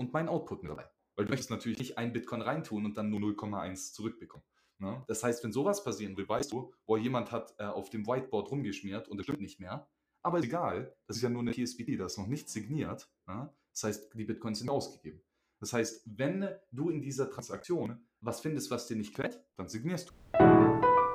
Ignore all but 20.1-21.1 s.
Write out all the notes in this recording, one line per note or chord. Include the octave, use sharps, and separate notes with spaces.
E5
B1 A2 E3 G#3 D4 F#4 F#5
A4 A5
B4 B5
D6